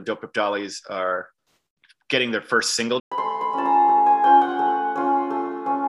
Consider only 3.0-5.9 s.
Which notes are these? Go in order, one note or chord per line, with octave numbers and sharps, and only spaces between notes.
B5
A3 C6
B5
C#4 F4 A5
A#5
A3
G#5
C#4 F4 G5
F#5
A3
C#4 F4
A3
C#4 F4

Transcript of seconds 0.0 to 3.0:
dope up dollies are getting their first single